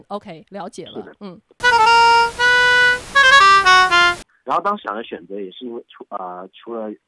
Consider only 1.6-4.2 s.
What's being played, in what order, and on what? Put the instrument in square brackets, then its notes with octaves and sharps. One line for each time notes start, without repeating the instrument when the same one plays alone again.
[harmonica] B4
A#4
A4
A#4
B4
C#5
C5
C#5
G4
F#4
F4